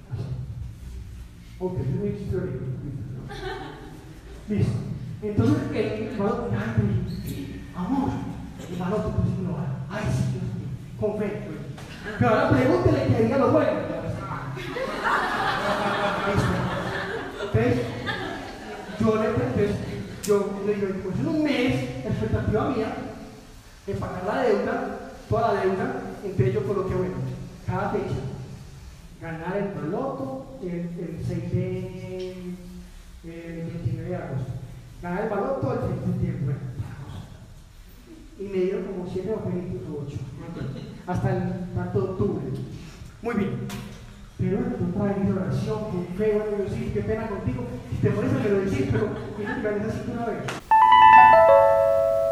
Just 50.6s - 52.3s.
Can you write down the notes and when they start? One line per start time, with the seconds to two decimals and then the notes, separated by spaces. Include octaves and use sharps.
50.71 A5
50.82 B5
50.92 B5
51.02 A5
51.13 A5
51.18 F#5
51.33 E5
51.49 C#5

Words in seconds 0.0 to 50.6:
Ok, es muy histórico. Listo. Entonces, el valor, amor, el valor pues no Ay, sí, Dios mío. Con fe. Pues. Pero ahora pregúntele que diga lo bueno. Entonces, yo le pregunté yo le digo, pues en un mes, expectativa mía es pagar la deuda, toda la deuda, entonces yo coloqué, bueno, cada fecha, ganar el baloto el, el 6 de, el 29 de agosto, ganar el baloto el 6 de septiembre, y me dieron como 7 papelitos o 8, hasta el tanto de octubre. Muy bien. Pero tú traes oración con fe, bueno, yo sí, qué pena contigo. Te molesta, me lo decís, pero tienes que así una vez.